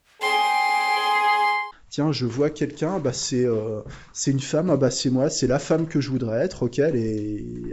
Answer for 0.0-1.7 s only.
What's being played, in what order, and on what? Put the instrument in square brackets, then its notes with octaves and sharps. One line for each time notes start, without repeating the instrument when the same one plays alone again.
[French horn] G#4 [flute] G5 [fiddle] C6